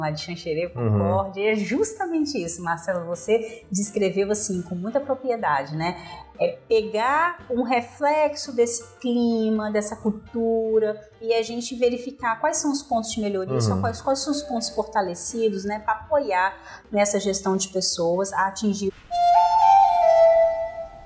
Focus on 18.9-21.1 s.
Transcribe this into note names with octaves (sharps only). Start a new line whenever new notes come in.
F5
A5
A5
G5
G5
F5
E5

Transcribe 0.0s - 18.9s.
lá de Xanxerê, Concorde, uhum. é justamente isso, Marcelo, você descreveu assim com muita propriedade, né? É pegar um reflexo desse clima, dessa cultura e a gente verificar quais são os pontos de melhoria, uhum. quais, quais são os pontos fortalecidos, né, para apoiar nessa gestão de pessoas a atingir